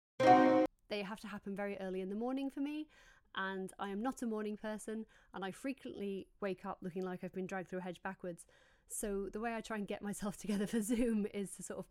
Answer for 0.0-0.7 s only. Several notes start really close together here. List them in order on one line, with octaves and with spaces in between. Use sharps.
C4 D#4 F#4